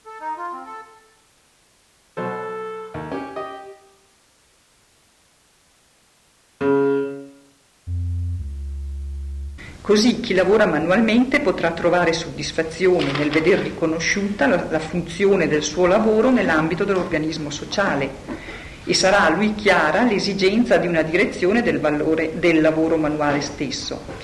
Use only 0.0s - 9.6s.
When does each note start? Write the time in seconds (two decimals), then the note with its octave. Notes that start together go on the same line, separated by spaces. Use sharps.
0.06 A4
0.20 D#4
0.37 F4
0.53 C4
0.66 A4
2.17 B2 F#3 A4 C5
2.94 D#2
3.12 C#4 G4
3.36 G4 D#5
6.61 C#3
7.87 F2
8.39 C#2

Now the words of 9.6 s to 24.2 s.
Così chi lavora manualmente potrà trovare soddisfazione nel veder riconosciuta la, la funzione del suo lavoro nell'ambito dell'organismo sociale e sarà a lui chiara l'esigenza di una direzione del, valore, del lavoro manuale stesso.